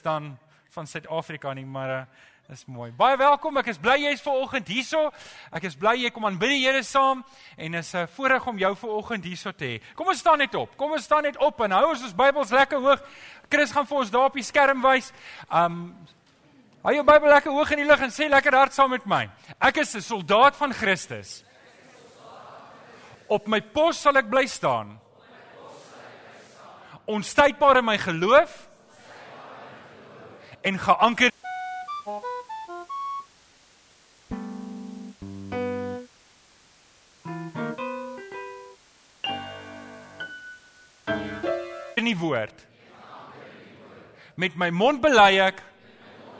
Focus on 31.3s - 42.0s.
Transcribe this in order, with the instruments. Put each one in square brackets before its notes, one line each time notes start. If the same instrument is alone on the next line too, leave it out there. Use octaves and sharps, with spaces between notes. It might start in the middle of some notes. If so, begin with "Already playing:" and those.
[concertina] F#5
D6
G#3
B4
A5
F4
C#6
[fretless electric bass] G3 A3 B3
G2
[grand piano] B3
[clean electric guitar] E3 F4
D#3 G3 A3 A#3 D#4 F4
B3 B4 C5
G4
G4 B4
[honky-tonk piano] G1 G5 F7
F#6
D2 G#2 E5 G6
F4 C#5 D5 E5